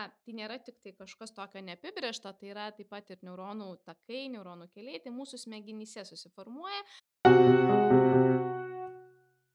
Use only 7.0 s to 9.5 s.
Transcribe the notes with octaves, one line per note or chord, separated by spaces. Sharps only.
C3 F#4 F#5
C3
G#3
C3
C3